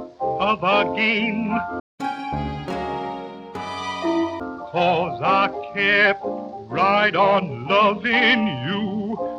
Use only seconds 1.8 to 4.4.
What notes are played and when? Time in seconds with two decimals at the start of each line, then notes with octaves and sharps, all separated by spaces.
2.00 C#4 G5 G#5
2.33 D2 G#4
2.68 F#3 G#3 A#3 C#4 A#4
3.55 F#2 G#4 D#5 B5 D6
4.02 E4 F4 E5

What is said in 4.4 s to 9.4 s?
cause I kept right on loving you